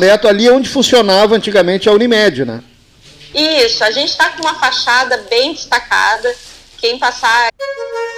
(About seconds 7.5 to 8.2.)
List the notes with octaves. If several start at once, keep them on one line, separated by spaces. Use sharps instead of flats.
C#5
A#4
A#4